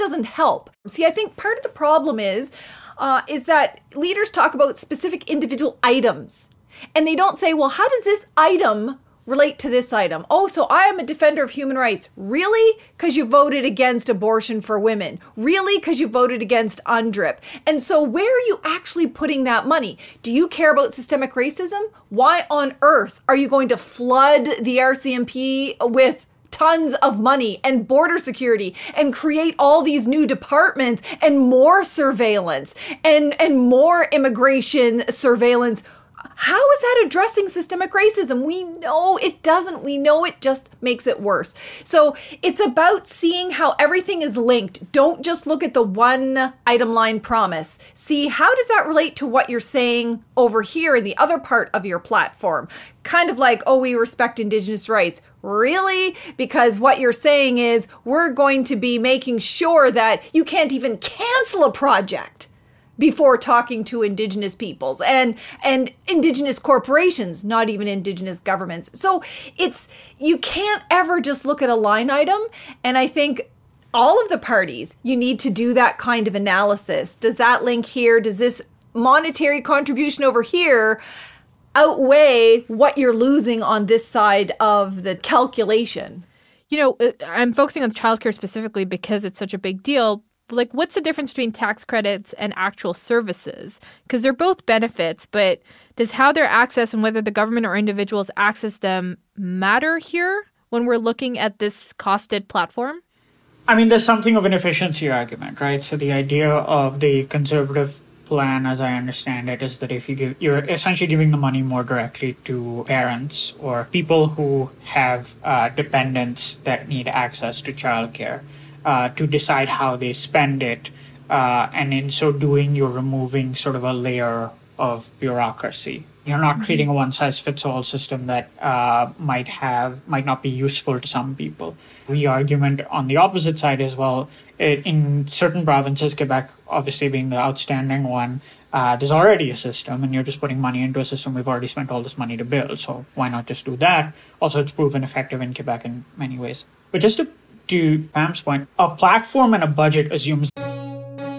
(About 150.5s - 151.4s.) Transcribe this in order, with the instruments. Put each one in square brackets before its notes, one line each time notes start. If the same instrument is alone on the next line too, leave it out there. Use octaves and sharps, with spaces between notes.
[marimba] B2 [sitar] C#4
[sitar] C#4